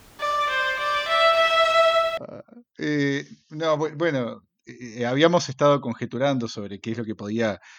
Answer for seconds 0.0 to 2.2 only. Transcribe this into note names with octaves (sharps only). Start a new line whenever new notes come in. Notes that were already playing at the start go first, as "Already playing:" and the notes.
D5
C5
D5
E5
E5